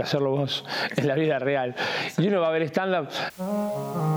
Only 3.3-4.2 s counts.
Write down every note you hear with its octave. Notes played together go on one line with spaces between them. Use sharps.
F#3
G#3
C#3
F3
D#3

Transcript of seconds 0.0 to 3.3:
hacerlo vos en la vida real. Y uno va a ver stand-up